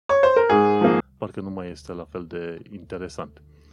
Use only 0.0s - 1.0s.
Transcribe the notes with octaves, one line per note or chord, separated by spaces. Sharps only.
C#5
C5
A#4
G#2 G#4
F3 A#3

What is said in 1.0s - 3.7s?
parcă nu mai este la fel de interesant.